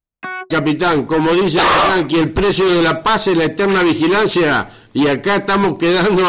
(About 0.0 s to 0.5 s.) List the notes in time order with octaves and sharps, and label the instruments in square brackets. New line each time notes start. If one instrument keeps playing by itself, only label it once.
[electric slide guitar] F#4